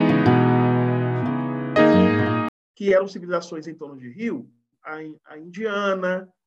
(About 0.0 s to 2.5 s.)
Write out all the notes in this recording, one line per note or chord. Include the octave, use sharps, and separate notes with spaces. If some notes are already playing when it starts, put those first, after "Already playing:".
Already playing: E3 G#3 B3 D#4
C#3
B2
C#3
D#3 A#3 D#4 G#4 D#5
F#2
G#2
B2
A#2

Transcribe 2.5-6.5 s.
que eram civilizações em torno de rio, a, a indiana,